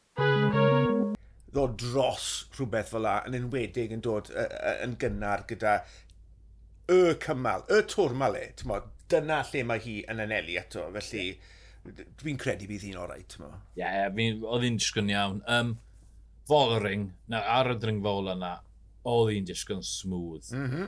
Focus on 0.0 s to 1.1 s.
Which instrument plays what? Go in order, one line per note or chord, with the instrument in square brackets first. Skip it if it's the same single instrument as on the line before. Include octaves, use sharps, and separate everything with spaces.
[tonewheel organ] C#3 [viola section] G#4 B4
[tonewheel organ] G#3
[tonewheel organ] C#3 [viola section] A#4 C#5
[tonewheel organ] B3
G#3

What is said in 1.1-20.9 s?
ddod dros rhywbeth fel la, yn enwedig yn dod yn gynnar gyda y cymal, y twrma le, mo, dyna lle mae hi yn anelu eto, felly dwi'n credu bydd hi'n orau, ti'n mo. Ie, yeah, oedd hi'n disgyn iawn. Um, Follering, na, ar y dringfa ola na, oedd hi'n disgyn smooth. Mm -hmm.